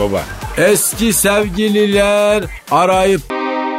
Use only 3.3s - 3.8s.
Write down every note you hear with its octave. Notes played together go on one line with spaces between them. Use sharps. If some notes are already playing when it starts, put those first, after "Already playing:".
Already playing: C4 D#4 G4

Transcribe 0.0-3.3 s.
baba. Eski sevgililer arayıp